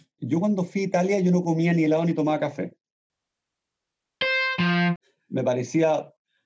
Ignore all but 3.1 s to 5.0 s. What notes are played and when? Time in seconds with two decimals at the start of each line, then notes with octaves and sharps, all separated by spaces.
4.22 C5
4.59 F3